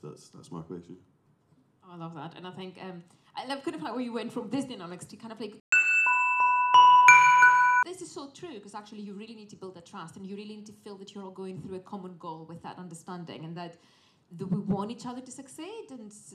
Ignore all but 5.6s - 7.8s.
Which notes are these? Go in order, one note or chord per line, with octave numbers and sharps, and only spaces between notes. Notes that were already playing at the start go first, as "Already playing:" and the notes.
F#6 E7
B5
B5
B5
F#6 D7
F#6